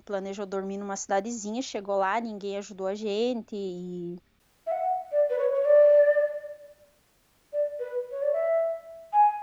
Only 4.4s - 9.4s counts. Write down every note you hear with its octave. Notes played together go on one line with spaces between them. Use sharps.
E5
F#5
D5
B4
C#5
C#5
D5
D5
B4
C#5
D5
E5
G#5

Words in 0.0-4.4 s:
planejou dormir numa cidadezinha, chegou lá, ninguém ajudou a gente e,